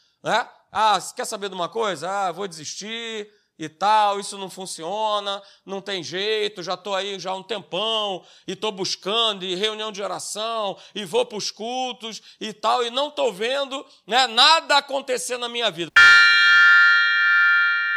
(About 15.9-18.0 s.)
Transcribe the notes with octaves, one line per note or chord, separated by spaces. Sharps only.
F6 G6 A6 A#6 D7 F7